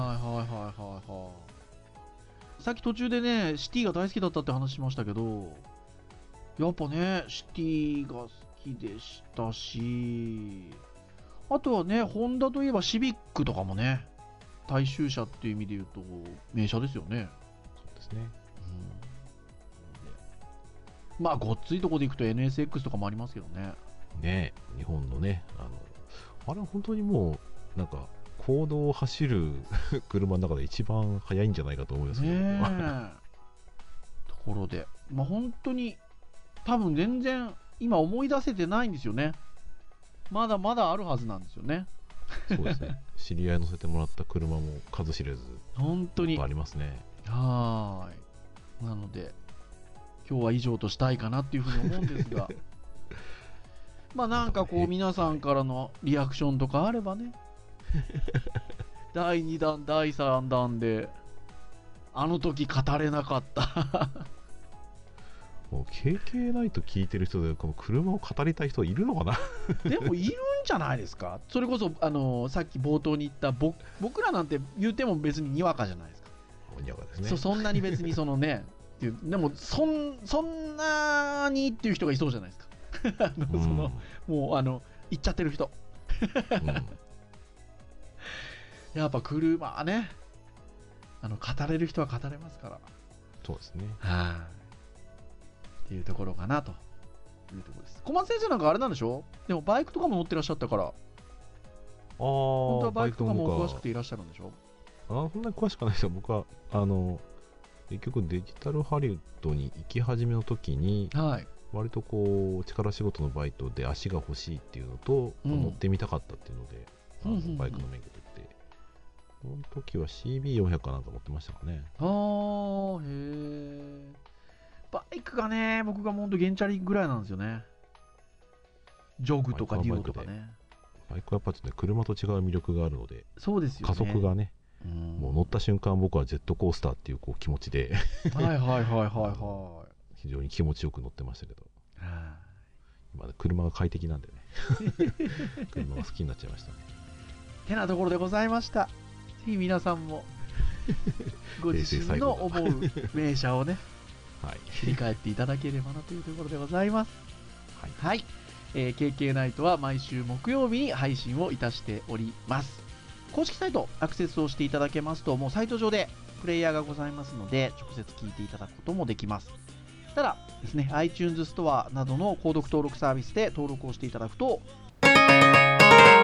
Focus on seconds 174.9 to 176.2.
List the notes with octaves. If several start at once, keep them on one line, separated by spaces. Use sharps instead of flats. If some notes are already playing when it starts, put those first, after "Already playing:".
C#4 C#5
D#5
C#3 C#5
D#5
C#3 C#5
G#3 C#5
A#4
C5
F#3 C#5